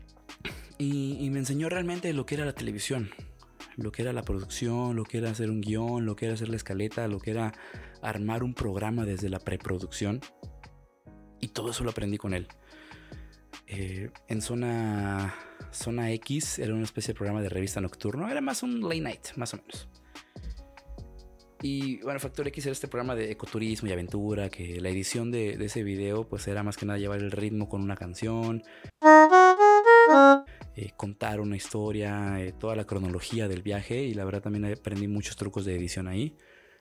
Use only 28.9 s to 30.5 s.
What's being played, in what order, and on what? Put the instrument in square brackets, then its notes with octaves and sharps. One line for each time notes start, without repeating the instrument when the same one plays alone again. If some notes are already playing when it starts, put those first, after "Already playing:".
[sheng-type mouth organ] D#4
F#4
G#4
A#4
D#4
C#4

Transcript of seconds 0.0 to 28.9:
y, me enseñó realmente lo que era la televisión, lo que era la producción, lo que era hacer un guion, lo que era hacer la escaleta, lo que era armar un programa desde la preproducción. Y todo eso lo aprendí con él. Eh, en zona, zona X era una especie de programa de revista nocturno, era más un late night, más o menos. Y bueno, Factor X era este programa de ecoturismo y aventura, que la edición de, ese video pues era más que nada llevar el ritmo con una canción,